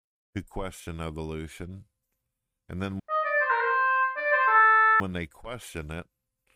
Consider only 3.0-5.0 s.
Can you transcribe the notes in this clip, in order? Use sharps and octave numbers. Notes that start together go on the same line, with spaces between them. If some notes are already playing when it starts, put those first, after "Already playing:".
D#5
D5
C5
A#4
C5
D5
C5
A4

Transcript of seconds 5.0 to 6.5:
when they question it,